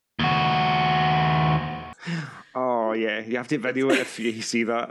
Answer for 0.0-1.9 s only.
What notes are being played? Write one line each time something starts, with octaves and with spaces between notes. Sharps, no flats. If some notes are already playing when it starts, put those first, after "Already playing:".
D#2 F#4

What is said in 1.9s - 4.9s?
Oh yeah. You have to video it if you see that.